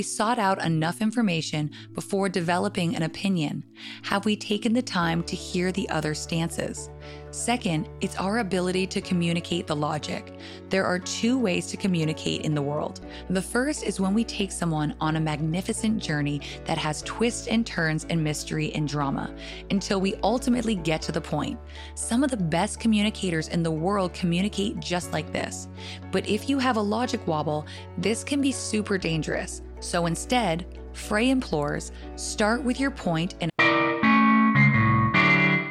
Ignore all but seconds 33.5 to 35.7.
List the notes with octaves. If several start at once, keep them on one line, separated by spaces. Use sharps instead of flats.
E4 A#4 D5 D#5
A3 C#4
C#3 G#3
C2 A2
D3 F#3 D4 E4 G4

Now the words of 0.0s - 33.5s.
sought out enough information before developing an opinion? Have we taken the time to hear the other stances? Second, it's our ability to communicate the logic. There are two ways to communicate in the world. The first is when we take someone on a magnificent journey that has twists and turns and mystery and drama until we ultimately get to the point. Some of the best communicators in the world communicate just like this. But if you have a logic wobble, this can be super dangerous. So instead, Frei implores start with your point in